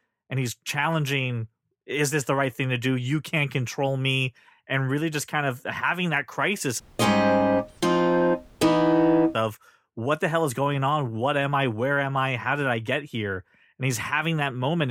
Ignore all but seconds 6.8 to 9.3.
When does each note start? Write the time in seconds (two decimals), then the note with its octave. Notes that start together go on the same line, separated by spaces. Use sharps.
6.99 G#2 G3 C#4 G4 C5 D#5
7.82 F3 C4 D#4
8.61 E3 B3 D#4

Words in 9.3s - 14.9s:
of what the hell is going on? What am I? Where am I? How did I get here? And he's having that moment